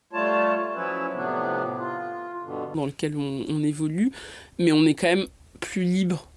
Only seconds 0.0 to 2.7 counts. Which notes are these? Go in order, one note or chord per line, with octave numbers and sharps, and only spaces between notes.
G3 A3 F4 C#5 A5
F3 F#3 C#4 E4 B4
A2 C3 F3 B3 D4
F4
G2 B2 D3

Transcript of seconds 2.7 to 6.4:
dans lequel on, on, évolue, mais on est quand même plus libre